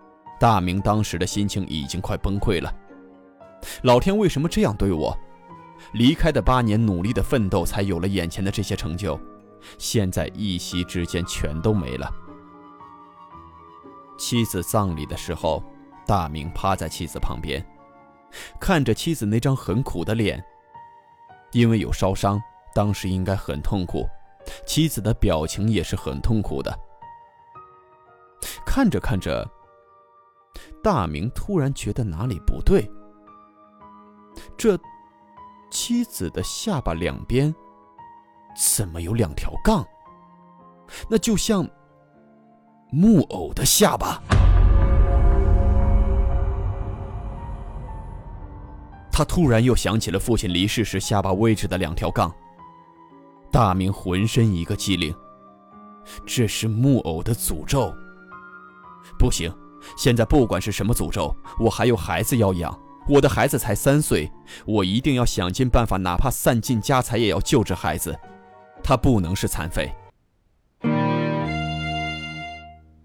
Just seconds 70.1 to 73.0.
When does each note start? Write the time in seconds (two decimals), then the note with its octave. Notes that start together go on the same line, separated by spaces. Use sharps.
70.84 A#2 D#3 F3 G3 A#3
71.48 D#2 F5 C7